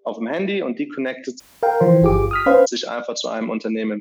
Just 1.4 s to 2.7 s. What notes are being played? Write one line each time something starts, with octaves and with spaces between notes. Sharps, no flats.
A#4 F5 G5
E3 F3 C5
G1 F4 G4 G#4 D6
D#6 F6 B6
C#4 B4 C5 F5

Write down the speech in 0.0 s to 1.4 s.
auf dem Handy und die connectet